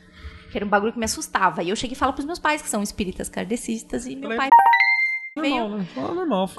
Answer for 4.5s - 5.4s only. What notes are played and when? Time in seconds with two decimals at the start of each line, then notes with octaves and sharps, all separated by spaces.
4.52 A#5
4.59 G5
4.66 A#5
4.73 B6
4.80 C7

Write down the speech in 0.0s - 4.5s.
Que era um bagulho que me assustava. E eu cheguei e falo pros meus pais, que são espíritas kardecistas, e meu pai